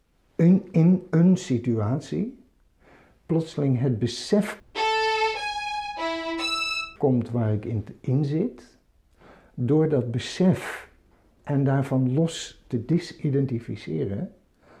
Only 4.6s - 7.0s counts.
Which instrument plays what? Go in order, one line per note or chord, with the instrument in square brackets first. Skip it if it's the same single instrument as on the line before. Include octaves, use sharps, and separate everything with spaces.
[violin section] A4
G#5
E4
E6